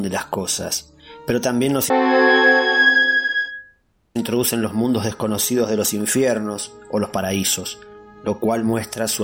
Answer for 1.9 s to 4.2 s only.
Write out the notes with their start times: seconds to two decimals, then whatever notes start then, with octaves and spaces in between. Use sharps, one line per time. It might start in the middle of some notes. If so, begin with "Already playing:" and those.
Already playing: C4 F#4 A4
2.05 G#6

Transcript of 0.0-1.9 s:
de las cosas, pero también nos